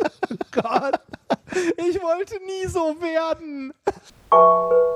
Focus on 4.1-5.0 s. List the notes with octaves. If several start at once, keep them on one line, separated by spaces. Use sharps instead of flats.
G4 B4 E5 G#5 A5 C#6
B4